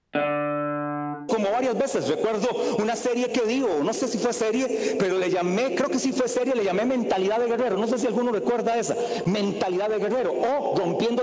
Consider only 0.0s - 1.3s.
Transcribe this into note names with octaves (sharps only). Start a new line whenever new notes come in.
D3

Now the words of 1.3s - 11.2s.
como varias veces. Recuerdo una serie que digo, no sé si fue serie, pero le llamé, creo que sí fue serie, le llamé Mentalidad de Guerrero. No sé si alguno recuerda esa. Mentalidad de Guerrero o Rompiendo